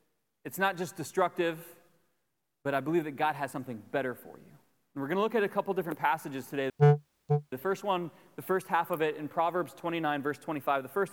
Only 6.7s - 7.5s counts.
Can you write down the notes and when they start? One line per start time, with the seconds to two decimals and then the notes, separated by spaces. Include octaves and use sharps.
6.81 D3
7.30 D3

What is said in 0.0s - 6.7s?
it's not just destructive, but I believe that God has something better for you. We're going to look at a couple different passages today.